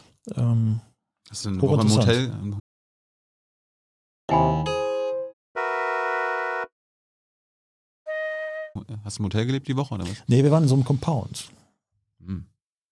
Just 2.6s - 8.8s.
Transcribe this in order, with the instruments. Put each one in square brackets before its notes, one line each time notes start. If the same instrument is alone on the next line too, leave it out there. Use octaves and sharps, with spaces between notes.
[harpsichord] D#2 [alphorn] C3 [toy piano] E4 G#5 B5
[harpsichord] G#4 [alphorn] C5
[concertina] F#4 A#4 B4 E5
[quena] D#5